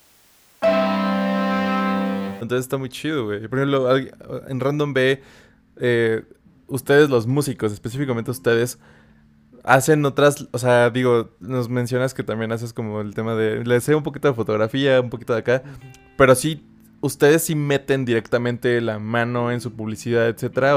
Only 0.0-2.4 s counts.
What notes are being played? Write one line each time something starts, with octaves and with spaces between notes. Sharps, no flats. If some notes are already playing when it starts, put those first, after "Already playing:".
G2 C4 E5